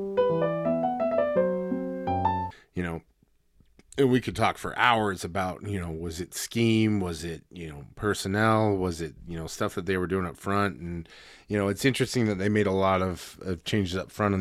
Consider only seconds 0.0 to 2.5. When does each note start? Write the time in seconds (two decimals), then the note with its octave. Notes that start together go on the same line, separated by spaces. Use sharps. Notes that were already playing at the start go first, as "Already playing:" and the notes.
Already playing: G3
0.17 B4
0.29 E3
0.42 D5
0.65 B3 E5
0.83 F#5
1.00 B3 E5
1.11 E5
1.18 D5
1.36 F#3 C5
1.71 C4
2.07 F#2 G5
2.25 A5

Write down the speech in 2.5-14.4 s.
You know, and we could talk for hours about you know was it scheme was it you know personnel was it you know stuff that they were doing up front and you know it's interesting that they made a lot of, of changes up front on